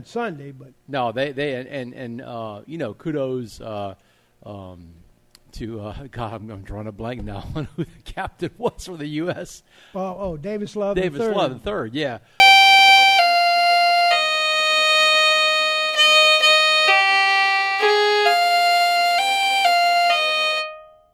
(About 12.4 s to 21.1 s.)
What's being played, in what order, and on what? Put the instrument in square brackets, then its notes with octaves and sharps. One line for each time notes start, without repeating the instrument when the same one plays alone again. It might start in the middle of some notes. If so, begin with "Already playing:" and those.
Already playing: [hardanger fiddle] G5
F5
D#5
D#5
D#5
G4
G#4
F5
G5
F5
D#5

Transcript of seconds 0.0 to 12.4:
on Sunday, but no they they and and, and uh, you know kudos uh, um, to uh, God I'm, I'm drawing a blank now on who the captain was for the U.S. oh, oh Davis Love. Davis third. Love the third, yeah.